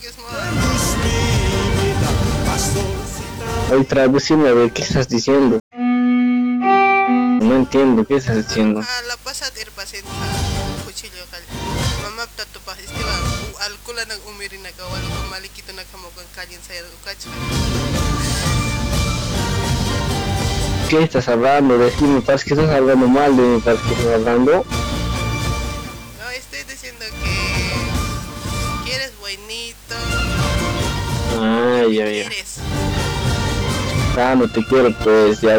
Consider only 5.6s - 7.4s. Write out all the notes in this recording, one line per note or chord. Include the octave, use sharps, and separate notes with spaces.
B3
G4
B3